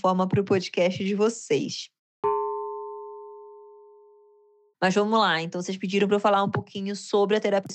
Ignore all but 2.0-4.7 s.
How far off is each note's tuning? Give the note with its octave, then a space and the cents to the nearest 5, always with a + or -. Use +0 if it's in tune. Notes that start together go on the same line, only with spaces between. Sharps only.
G#4 +0 A5 +35 C6 -10